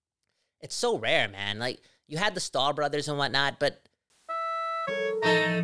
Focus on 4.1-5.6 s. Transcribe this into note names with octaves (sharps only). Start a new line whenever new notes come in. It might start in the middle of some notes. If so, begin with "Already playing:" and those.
E5
G3 A4 A#4 C#5
A1 F3 A3 D#4 A4 A#5 D7